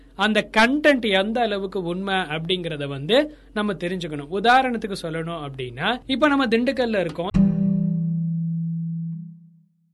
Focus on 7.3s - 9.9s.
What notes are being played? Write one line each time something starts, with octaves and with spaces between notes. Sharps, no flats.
E3 G3